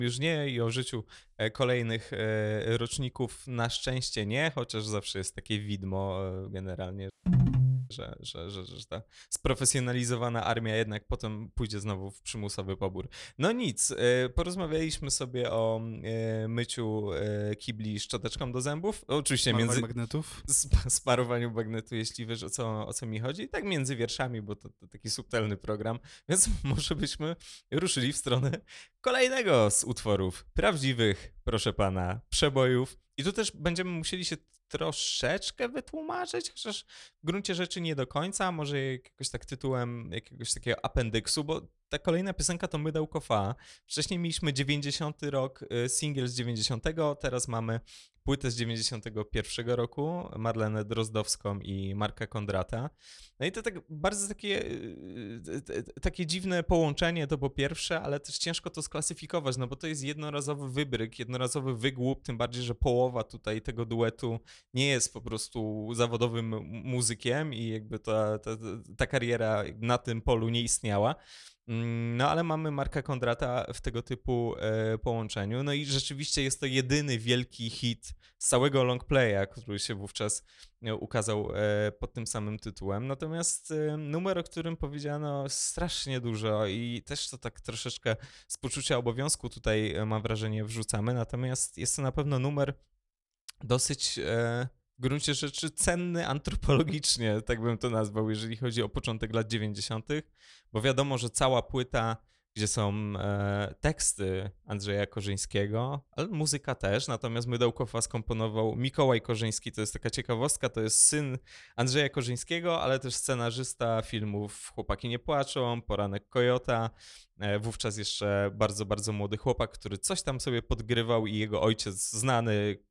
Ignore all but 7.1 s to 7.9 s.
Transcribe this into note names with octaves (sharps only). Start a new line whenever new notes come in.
F3
C3
F3
C4
C3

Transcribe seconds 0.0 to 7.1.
już nie i o życiu e, kolejnych e, roczników na szczęście nie, chociaż zawsze jest takie widmo generalnie,